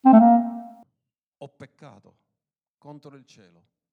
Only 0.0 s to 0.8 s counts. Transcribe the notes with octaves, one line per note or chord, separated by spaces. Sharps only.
C4
A3
A#3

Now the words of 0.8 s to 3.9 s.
ho peccato contro il cielo